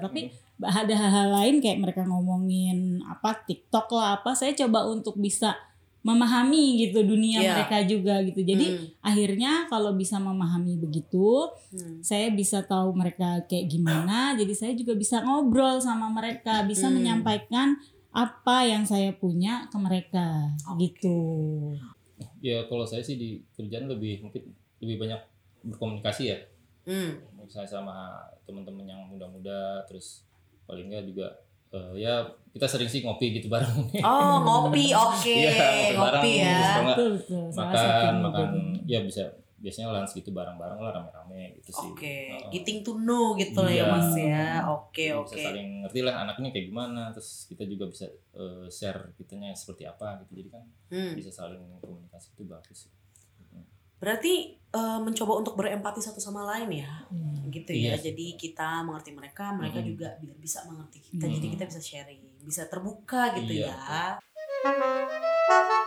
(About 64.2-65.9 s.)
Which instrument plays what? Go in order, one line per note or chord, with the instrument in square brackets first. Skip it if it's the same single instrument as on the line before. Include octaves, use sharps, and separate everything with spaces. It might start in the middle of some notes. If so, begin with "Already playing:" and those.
[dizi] D#5
C#5
C5
[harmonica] C#4
[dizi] C#5
[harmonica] C4
[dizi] C#5
D#5
E5
[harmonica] F#4 A4
[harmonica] A4 [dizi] C#6